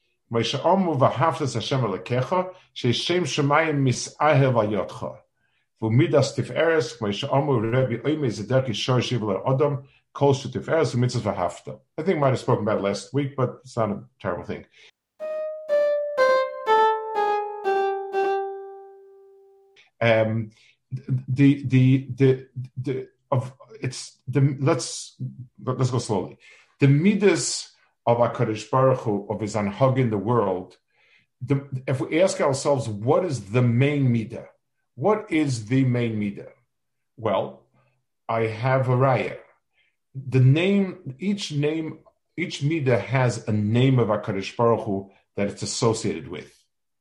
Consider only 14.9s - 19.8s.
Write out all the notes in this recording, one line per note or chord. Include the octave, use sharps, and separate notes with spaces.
D#5
D5
C5
A4
G#4
G4
G4